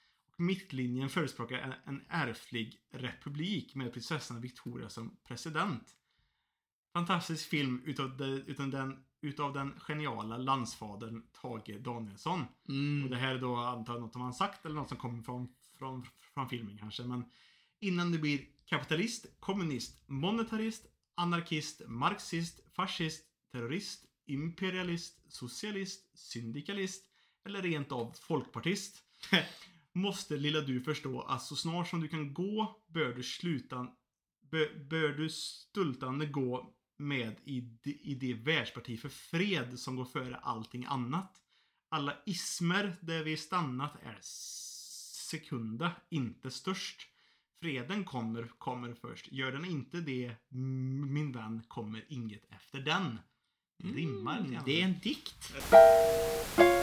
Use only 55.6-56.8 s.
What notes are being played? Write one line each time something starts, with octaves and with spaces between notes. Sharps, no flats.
A#4 E5 G5
F4 C#5 F5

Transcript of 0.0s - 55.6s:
Och mittlinjen förespråkar en, en ärftlig republik med prinsessan Victoria som president. Fantastisk film utav, de, utav, den, utav den geniala landsfadern Tage Danielsson. Och Mm. det här är då antar jag något som han sagt eller något som kommer från, från, från filmen kanske. Men innan du blir kapitalist, kommunist, monetarist, anarkist, marxist, fascist, terrorist, imperialist, socialist, syndikalist eller rent av folkpartist måste lilla du förstå att så snart som du kan gå bör du sluta bör, bör du stultande gå med i, i det världsparti för fred som går före allting annat. Alla ismer där vi stannat är sekunda, inte störst. Freden kommer, kommer först. Gör den inte det, min vän, kommer inget efter den. Det rimmar. Mm, Det är en dikt.